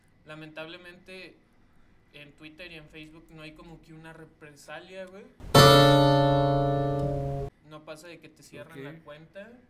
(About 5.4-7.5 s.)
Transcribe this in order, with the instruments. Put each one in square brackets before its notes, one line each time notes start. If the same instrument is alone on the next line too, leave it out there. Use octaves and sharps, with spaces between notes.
[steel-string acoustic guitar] C#3 [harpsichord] D4 A4